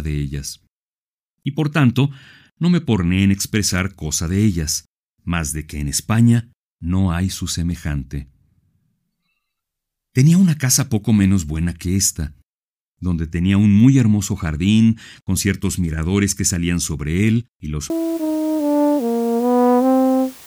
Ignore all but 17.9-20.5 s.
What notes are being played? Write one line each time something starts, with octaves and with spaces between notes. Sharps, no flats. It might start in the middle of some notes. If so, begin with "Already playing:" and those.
Already playing: E4
D#4
D4
A#3
B3
C4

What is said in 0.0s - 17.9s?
de ellas. Y por tanto, no me porné en expresar cosa de ellas, más de que en España no hay su semejante. Tenía una casa poco menos buena que esta, donde tenía un muy hermoso jardín, con ciertos miradores que salían sobre él, y los